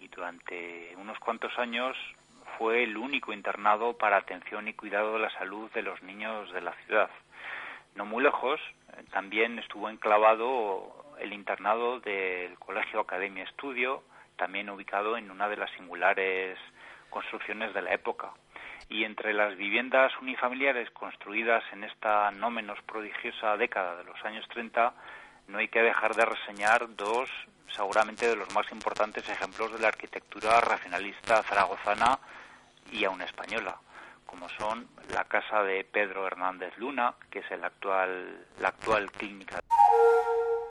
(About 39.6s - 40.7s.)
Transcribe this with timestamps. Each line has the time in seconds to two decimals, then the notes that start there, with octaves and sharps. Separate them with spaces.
39.71 A#5
39.77 G#5
39.84 F#5
39.90 A#4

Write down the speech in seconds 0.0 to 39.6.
durante unos cuantos años fue el único internado para atención y cuidado de la salud de los niños de la ciudad. No muy lejos, eh, también estuvo enclavado el internado del Colegio Academia Estudio, también ubicado en una de las singulares construcciones de la época. Y entre las viviendas unifamiliares construidas en esta no menos prodigiosa década de los años 30, no hay que dejar de reseñar dos, seguramente de los más importantes ejemplos de la arquitectura racionalista zaragozana y aún española, como son la casa de Pedro Hernández Luna, que es el actual, la actual clínica